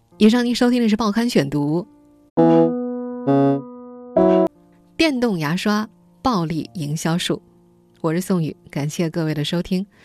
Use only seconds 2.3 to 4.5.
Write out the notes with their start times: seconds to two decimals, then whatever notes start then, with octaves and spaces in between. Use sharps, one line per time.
2.37 E3 B3
3.27 C#3
4.17 F#3 E4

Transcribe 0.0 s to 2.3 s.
以上您收听的是《报刊选读》，